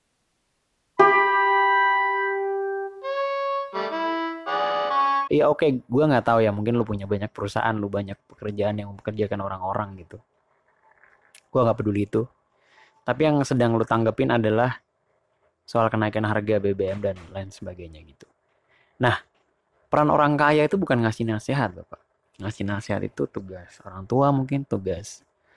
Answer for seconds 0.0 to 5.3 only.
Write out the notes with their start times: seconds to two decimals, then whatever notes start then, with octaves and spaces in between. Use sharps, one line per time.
0.99 G4 B5
3.04 C#5
3.75 G3 A3
3.92 E4
4.48 G#4 D5 F#5
4.90 G#5 C#6